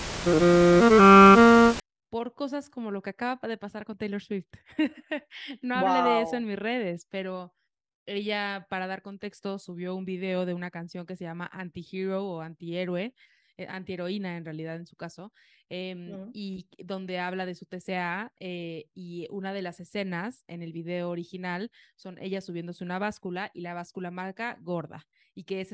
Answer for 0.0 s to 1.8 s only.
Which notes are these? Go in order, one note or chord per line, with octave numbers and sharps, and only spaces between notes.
F3
D#3
F3
A#3
A3
G3
A#3